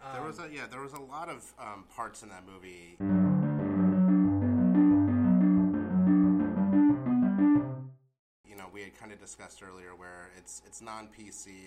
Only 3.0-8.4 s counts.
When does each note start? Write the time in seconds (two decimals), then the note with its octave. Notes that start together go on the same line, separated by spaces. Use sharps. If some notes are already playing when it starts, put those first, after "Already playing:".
Already playing: G2
3.09 F#3
3.26 D3
3.42 A3
3.59 G2
3.76 F#3
3.92 F#3
4.08 D4
4.25 G2
4.41 B3
4.58 F#3
4.75 D4
4.91 G2
5.08 B3
5.24 F#3
5.41 D4
5.57 F#2
5.73 A3
5.90 F#3
6.07 D4
6.24 F#2
6.40 A3
6.56 G3
6.73 D4
6.89 C3
7.06 B3
7.22 G3
7.38 D4
7.55 C3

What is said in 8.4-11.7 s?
You know, we had kind of discussed earlier where it's it's non PC.